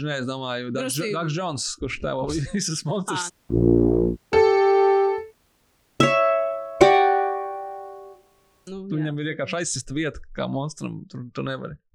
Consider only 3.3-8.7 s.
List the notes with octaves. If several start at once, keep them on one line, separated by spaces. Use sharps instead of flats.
A#1
G4 A4
C#5 E5
F#4 G4 D5 F#5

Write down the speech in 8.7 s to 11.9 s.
Ā, nu, viņam ir vienkārši aizsista vieta, kā monstram. Tur tu nevari.